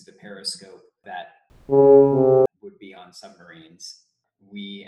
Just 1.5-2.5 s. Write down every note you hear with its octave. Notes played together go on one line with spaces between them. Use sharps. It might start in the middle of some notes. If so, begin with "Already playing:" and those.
C#3
C3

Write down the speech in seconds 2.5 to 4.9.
would be on submarines we